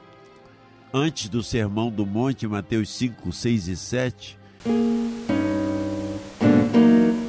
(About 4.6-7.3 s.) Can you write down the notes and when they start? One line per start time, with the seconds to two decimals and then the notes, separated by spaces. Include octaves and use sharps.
4.65 A#3 G#4
5.29 G2 C#4 D#4
6.41 G#2 B2 D3 A#3 C4 D4
6.73 E3 F#3 A#3 D#4